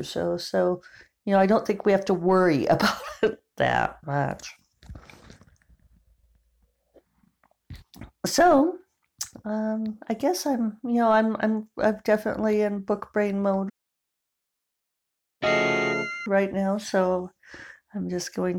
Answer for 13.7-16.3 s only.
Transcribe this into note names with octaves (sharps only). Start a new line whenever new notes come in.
C#3 F3 A3 F#4 G#4 D#5 F6 C7